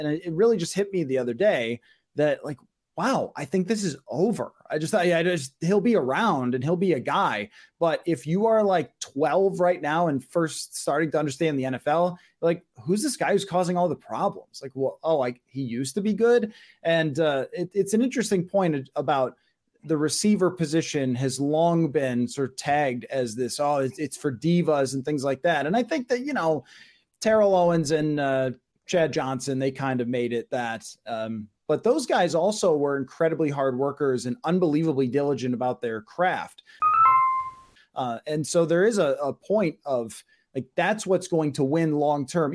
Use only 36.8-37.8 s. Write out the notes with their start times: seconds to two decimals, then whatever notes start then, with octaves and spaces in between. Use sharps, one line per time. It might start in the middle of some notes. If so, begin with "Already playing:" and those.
36.82 D#6
36.94 E6
37.05 C6